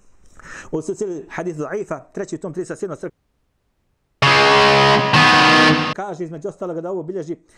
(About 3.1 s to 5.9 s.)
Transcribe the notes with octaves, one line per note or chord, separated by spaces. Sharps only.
C#3 G#3
D#3 B3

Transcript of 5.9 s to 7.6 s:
kaže, između ostaloga da ovo bilježi,